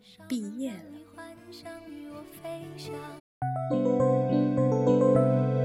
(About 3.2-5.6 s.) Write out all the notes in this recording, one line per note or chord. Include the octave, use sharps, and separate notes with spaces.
C3 F#5
E5
G3 B3 D4 C5
B4
C3 C5
G3 B3 D4
C3 C5
A4
G3 B3 D4 B4
C5
C3 E5